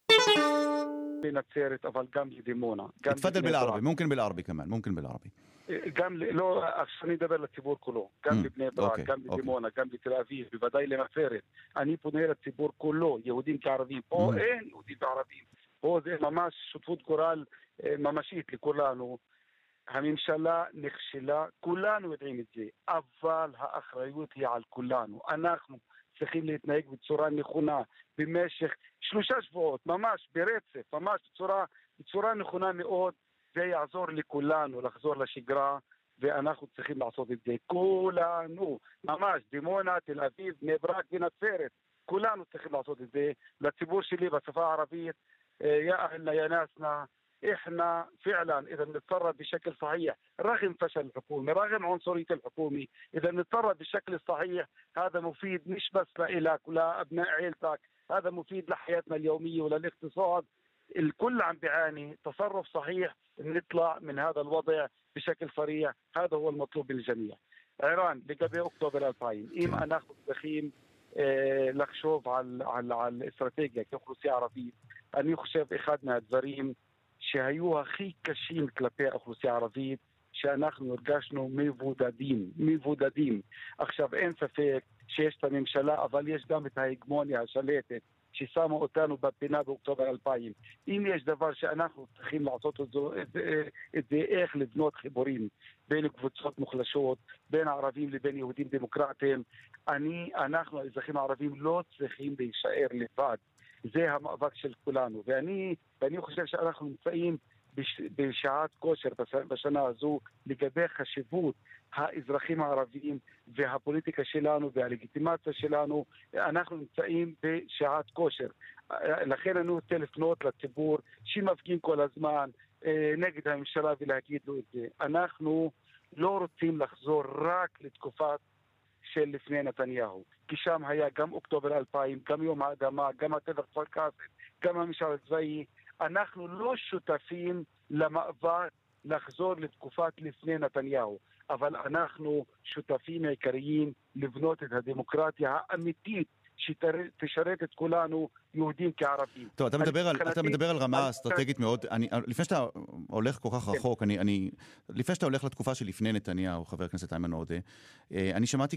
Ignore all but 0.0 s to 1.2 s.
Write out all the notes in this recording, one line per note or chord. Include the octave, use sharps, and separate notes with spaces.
A4
B4
G#4
D4